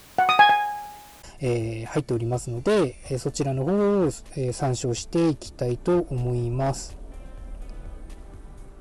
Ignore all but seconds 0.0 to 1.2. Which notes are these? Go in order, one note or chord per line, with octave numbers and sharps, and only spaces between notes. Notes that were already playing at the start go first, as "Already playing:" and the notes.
F#5
D#6
G#5
G#5